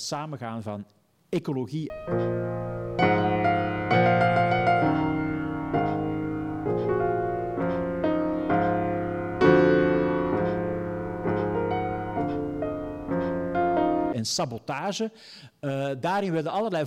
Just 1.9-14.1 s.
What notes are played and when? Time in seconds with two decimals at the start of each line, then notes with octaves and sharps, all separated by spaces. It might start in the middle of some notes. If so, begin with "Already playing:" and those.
Already playing: D#5
2.07 A#2 F3
2.99 G#2 F3 F#5
3.18 F#5
3.44 F5
3.91 A#2 F3 F#5
4.06 F5
4.21 F5
4.36 F5
4.51 F#5
4.67 F5
4.82 F#2 D#3
5.73 G#2 D#3 F5
6.66 A#2 F3 G#4
6.84 G#4
6.89 F#4
7.00 F4
7.57 F#2 F3
8.04 D#4
8.49 G#2 F3 F4
9.41 F2 D3 F3 F#4
10.33 G#2 F3
11.24 G#2 F3 G#4
11.39 G#4
11.55 A#4
11.71 F#5
12.16 F2 D3 F3 F5
12.62 D#5
13.08 F#2 F3
13.55 F4
13.77 D#4